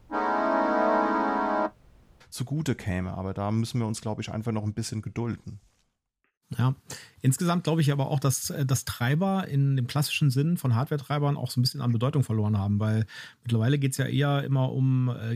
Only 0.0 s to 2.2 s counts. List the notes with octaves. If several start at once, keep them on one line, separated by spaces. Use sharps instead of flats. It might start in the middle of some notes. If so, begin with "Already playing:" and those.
G#3 A3 B3 C#4 D#4 E4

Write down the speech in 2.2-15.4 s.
zugute käme. Aber da müssen wir uns, glaube ich, einfach noch ein bisschen gedulden. Ja, insgesamt glaube ich aber auch, dass, äh, dass Treiber in dem klassischen Sinn von Hardware-Treibern auch so ein bisschen an Bedeutung verloren haben, weil mittlerweile geht es ja eher immer um, äh,